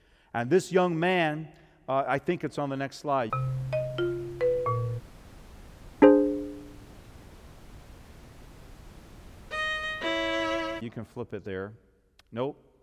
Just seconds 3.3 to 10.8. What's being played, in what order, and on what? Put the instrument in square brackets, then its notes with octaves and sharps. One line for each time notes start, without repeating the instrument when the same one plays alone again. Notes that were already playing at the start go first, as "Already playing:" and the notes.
[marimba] C3
D#5
F4
B4
A#2
[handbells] D4 G#4 C5
[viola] D#5
E4 C#5